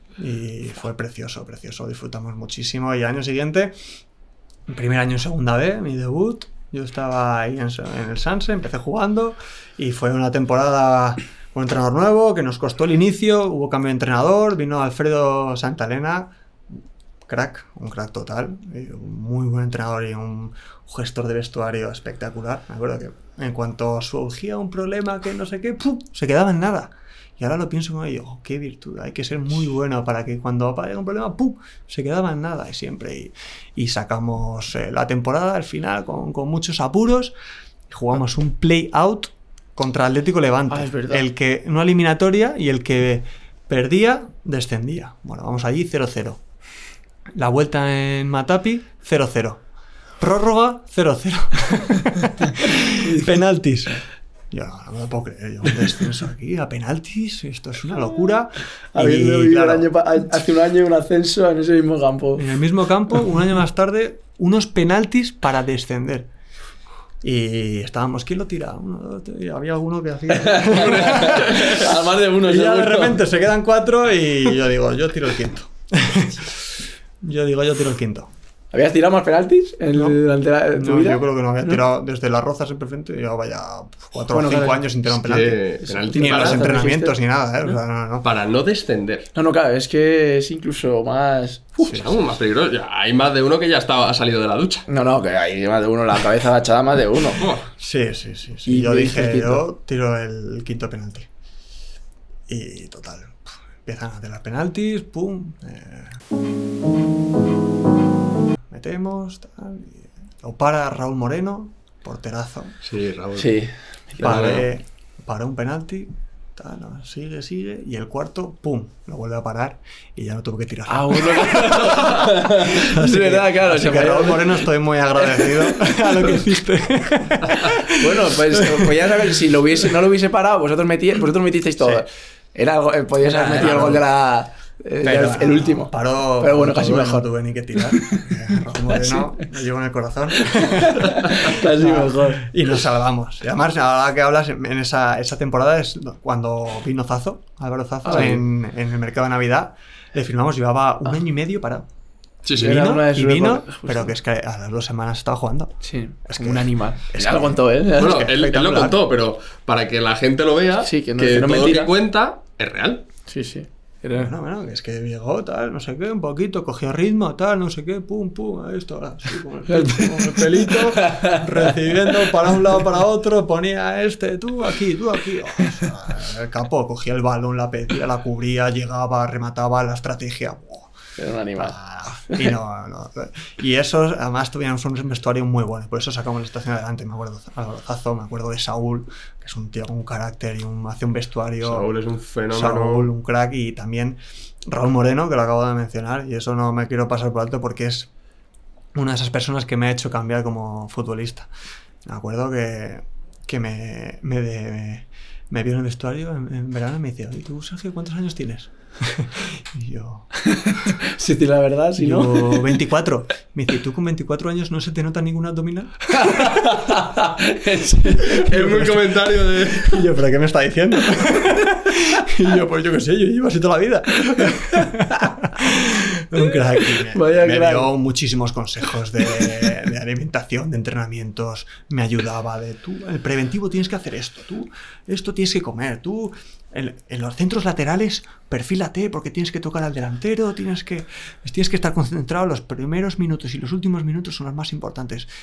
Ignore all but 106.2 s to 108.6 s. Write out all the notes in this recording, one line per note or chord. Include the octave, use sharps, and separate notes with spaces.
A2 G#3 C#4
E2 D#3 A3 D#4
G#2 E3 G#3 B3
G#2 D#3 F#3 B3
D#3 F#3 A3